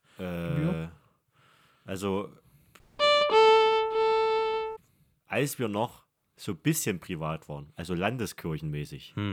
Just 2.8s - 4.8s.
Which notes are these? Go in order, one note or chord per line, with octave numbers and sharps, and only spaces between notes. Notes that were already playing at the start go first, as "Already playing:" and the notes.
D5
A4
A4